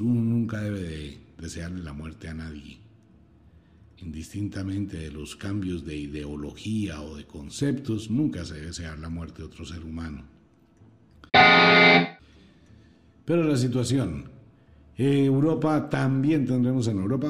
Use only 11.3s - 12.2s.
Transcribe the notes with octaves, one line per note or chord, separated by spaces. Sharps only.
F2 G#3 F#5